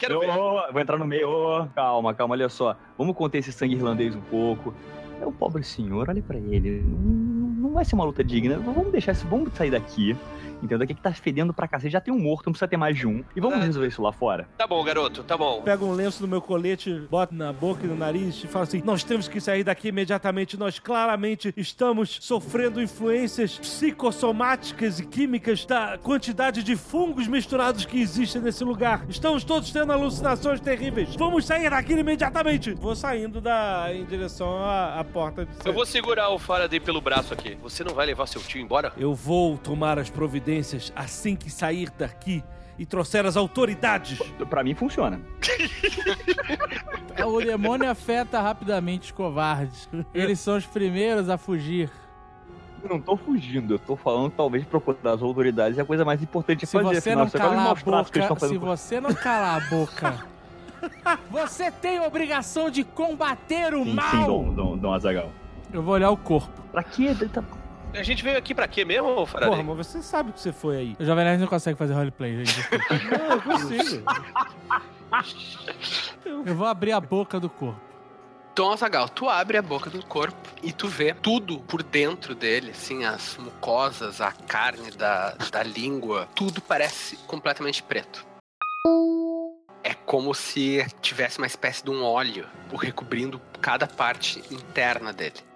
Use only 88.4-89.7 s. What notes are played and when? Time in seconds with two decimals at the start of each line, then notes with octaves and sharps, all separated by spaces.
88.62 D#6
88.85 E4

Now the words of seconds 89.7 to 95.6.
É como se tivesse uma espécie de um óleo por recobrindo cada parte interna dele.